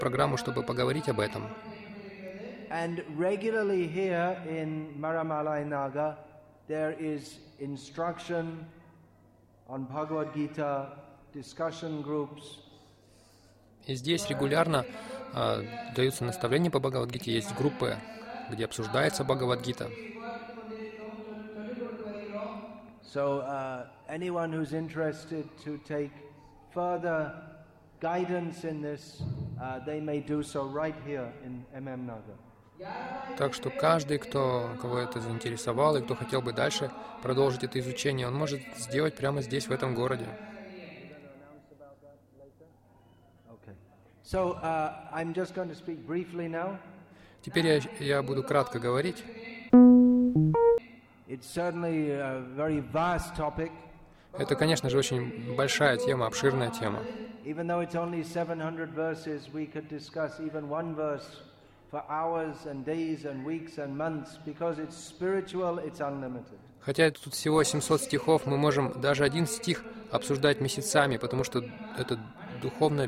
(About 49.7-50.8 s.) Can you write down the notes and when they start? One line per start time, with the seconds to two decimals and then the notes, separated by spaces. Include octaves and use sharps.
49.73 B3
50.36 D#3
50.54 A#4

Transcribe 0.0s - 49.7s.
программу, чтобы поговорить об этом. And regularly here in Maramalai Naga, there is instruction on Bhagavad Gita, discussion groups, И здесь регулярно а, даются наставления по Бхагавадгите, есть группы, где обсуждается Бхагавадгита. So uh, anyone who's interested to take further guidance in this, uh, they may do so right here in MM Nagar. Так что каждый, кто, кого это заинтересовало и кто хотел бы дальше продолжить это изучение, он может сделать прямо здесь, в этом городе. Okay. So uh, I'm just going to speak briefly now. Теперь я, я буду кратко говорить.